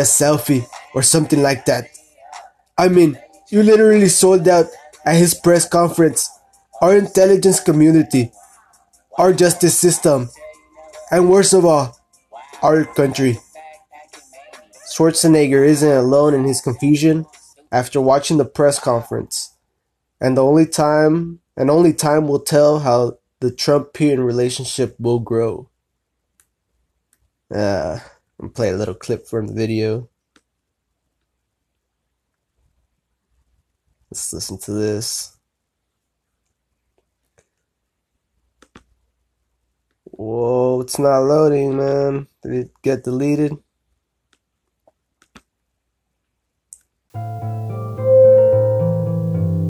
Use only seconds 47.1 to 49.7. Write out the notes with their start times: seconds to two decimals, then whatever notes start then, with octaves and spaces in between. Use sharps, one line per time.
47.14 A2 F5
47.41 A2 E5
47.69 G3 D5
47.97 A2 C5
48.24 A3
48.32 A4
48.38 A#4
48.52 A2
48.79 E3
49.06 E3
49.34 G2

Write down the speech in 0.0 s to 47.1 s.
selfie or something like that? I mean, you literally sold out at his press conference. Our intelligence community, our justice system, and worst of all, our country. Schwarzenegger isn't alone in his confusion after watching the press conference. And the only time and only time will tell how the Trump Putin relationship will grow. Uh, I'm play a little clip from the video. Let's listen to this. Whoa, it's not loading, man. Did it get deleted?